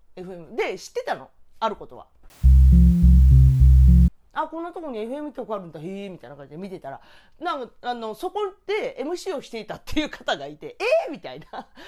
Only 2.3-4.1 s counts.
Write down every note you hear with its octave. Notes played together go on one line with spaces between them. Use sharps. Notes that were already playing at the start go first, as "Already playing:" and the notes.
C2
F3
C2
C3
C2
F3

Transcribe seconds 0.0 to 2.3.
FM。で、知ってたの。あることは。